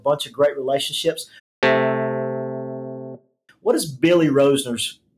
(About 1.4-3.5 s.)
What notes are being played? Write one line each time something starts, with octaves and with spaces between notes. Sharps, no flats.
C3 A3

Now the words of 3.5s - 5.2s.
What does Billy Rosener's